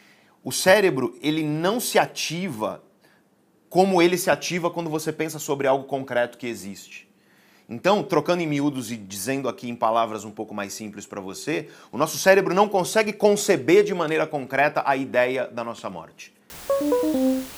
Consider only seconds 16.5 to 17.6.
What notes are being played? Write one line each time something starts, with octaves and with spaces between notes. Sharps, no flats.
C#5
D4
B4
D#4
C4